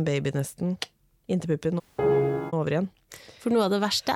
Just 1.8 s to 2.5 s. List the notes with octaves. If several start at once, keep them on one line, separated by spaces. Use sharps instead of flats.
C#2 C#3 E3 G#4